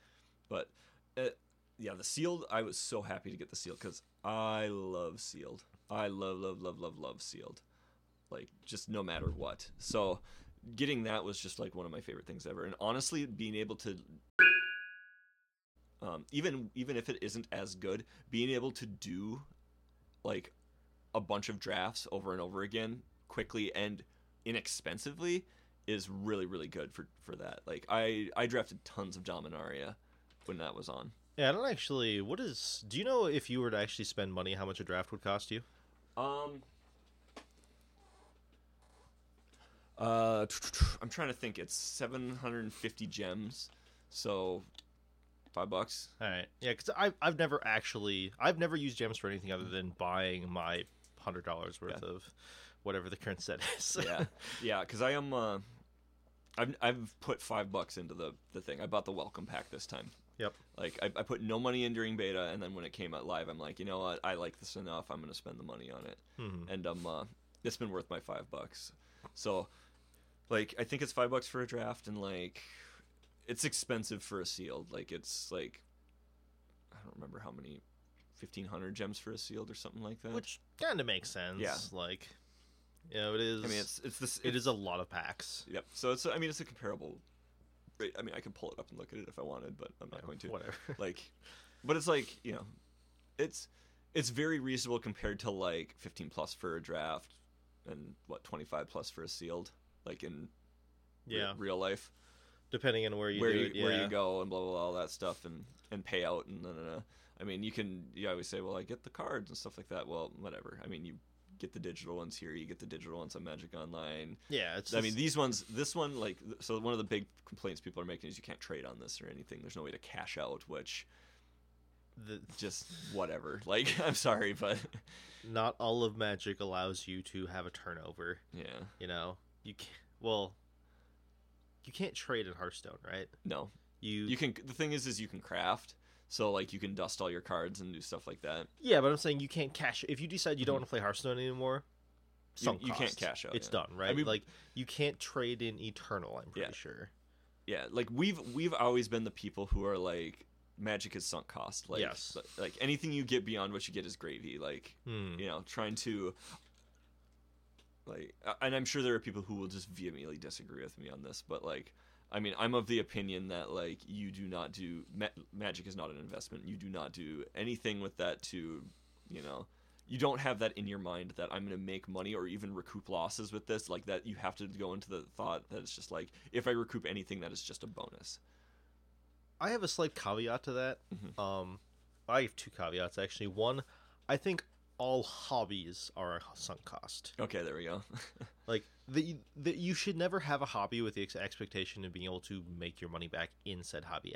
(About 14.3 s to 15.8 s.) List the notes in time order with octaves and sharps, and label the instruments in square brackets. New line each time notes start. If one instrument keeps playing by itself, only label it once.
[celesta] F#6 G#6 D7 D#7 F7